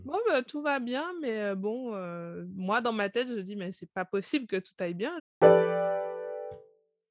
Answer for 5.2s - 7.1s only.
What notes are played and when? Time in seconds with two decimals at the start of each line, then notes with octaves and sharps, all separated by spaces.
5.42 G4 A4 B4 D5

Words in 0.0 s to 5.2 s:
bon, bah, tout va bien, mais bon, moi, dans ma tête, je dis, mais c'est pas possible que tout aille bien.